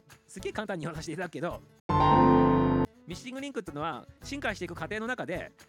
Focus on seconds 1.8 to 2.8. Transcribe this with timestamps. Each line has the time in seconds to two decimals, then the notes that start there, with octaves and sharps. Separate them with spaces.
1.89 G1 A5 C6
2.00 G5 A#5
2.11 F3 A3 C4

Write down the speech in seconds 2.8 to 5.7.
ミッシングリンクっていうのは進化していく過程の中で